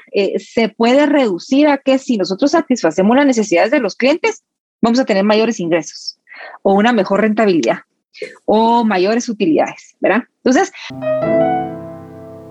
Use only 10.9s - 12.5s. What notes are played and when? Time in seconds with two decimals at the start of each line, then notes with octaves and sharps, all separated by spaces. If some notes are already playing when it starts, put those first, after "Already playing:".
Already playing: C3
11.02 D#5
11.21 E3 A3 C4 E4 E5
11.41 F#5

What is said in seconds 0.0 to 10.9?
Eh, se puede reducir a que si nosotros satisfacemos las necesidades de los clientes, vamos a tener mayores ingresos o una mejor rentabilidad o mayores utilidades, ¿verdad? Entonces,